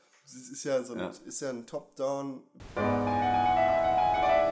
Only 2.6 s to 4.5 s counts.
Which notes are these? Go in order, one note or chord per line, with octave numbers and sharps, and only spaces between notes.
G#2 G#3 B3 D5
G#5
F#5
G#5
F#5
E5
E5
F#5
G#5
F#5
D5
E5